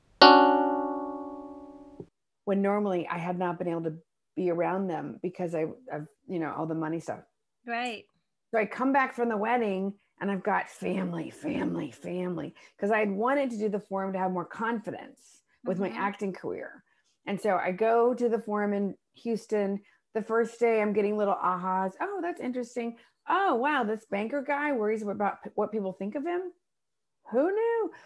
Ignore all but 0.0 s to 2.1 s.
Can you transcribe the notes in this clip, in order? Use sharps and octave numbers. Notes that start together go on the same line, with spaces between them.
C#4 D4 F#4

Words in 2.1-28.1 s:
when normally I had not been able to be around them because I, of, you know, all the money stuff. Right. So I come back from the wedding and I've got family, family, family, because I had wanted to do the forum to have more confidence with mm-hmm. my acting career. And so I go to the forum in Houston. The first day, I'm getting little ahas. Oh, that's interesting. Oh, wow, this banker guy worries about what people think of him. Who knew?